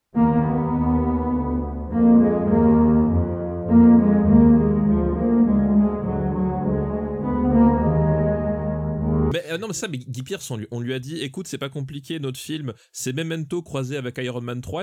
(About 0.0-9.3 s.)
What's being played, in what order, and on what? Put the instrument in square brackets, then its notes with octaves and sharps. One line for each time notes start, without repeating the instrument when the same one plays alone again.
[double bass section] D#2 A#3
B3
D#2
D2
F2 A#3
G#3
D#2 A#3
F2
F2 A#3
G#3
D#2 A#3
G#3
D2 F3
A#3
D2 G#3
G#3
D2 F#3
F#3
D2 G#3
D2 B3
A#3
D#2 G#3
D#2
D#2 G#3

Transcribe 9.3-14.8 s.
Mais euh, non, mais ça, mais Guy Pierce, on lui, on lui a dit, écoute, c'est pas compliqué, notre film, c'est Memento croisé avec Iron Man 3.